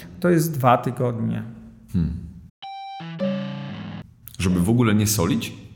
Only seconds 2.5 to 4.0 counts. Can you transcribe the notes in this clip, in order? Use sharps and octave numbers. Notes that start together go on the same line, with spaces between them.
G5
E3
C#3 G3 C#5 D5
E2 G#2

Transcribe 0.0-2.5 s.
to jest dwa tygodnie. Hmm.